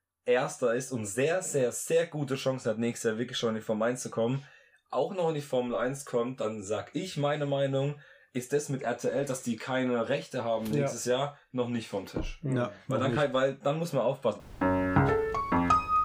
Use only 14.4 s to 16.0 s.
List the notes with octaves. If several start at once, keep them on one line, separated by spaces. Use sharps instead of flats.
F#2
C#2
A4
C#6
F2
D#6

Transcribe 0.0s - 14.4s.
Erster ist und sehr, sehr, sehr gute Chancen hat, nächstes Jahr wirklich schon in die Formel 1 zu kommen, auch noch in die Formel 1 kommt, dann sag ich meine Meinung, ist das mit RTL, dass die keine Rechte haben Ja. nächstes Jahr, noch nicht vom Tisch. Ja, Weil dann, kann, weil dann muss man aufpassen.